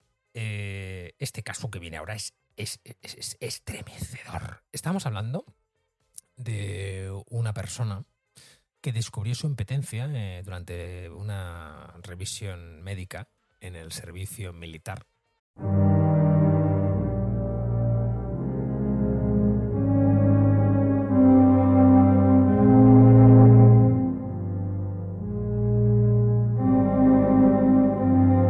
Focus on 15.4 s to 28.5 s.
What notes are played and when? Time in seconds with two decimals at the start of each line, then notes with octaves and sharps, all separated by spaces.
15.59 G2 D#3 G3
16.97 A#1 A#2 G3
18.34 C2 A#2 F3 G#3
19.71 G#1 G#2 G3 C#4
21.08 G2 G3 C4
22.47 A#1 A#2 G#3 C4
23.83 G1 G2 F3
25.21 A#1 A#2 G#3
26.58 G#1 G#2 G3 C4
27.95 G2 F3 C4